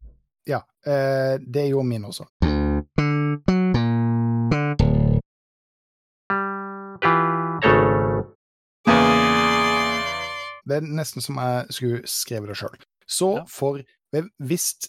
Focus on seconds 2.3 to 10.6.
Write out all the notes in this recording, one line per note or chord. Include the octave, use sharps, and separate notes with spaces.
D2
D3
F#3
A#2
D3
D1
G3
E3 F4 G4 B4
G#1 C#3 A3 A4 C#5 A#5
E2 C#3 A#3 B3 G#4 D5 G#5 C6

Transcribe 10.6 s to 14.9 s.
Det er nesten som jeg skulle skrevet det sjøl. Så Ja. for Hvis